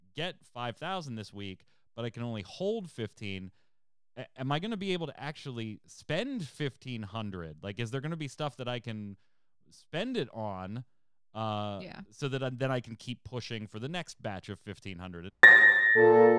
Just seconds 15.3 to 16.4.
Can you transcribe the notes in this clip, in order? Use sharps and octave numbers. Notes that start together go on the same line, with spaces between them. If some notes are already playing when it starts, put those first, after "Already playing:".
A6 A#6
A#2 A4